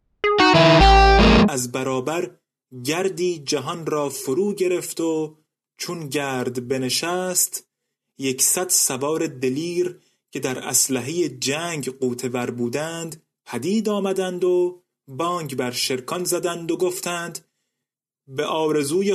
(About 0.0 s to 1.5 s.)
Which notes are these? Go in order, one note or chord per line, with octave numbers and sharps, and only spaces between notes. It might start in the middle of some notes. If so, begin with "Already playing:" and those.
G#4
D#4 F#4
D#3 E4
A1 G4
F3 G#3 A#3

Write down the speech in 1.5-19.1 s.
از برابر گردی جهان را فرو گرفت و چون گرد بنشست یکصد سوار دلیر که در اسلحه جنگ قوتور بودند پدید آمدند و بانگ بر شرکان زدند و گفتند به آرزوی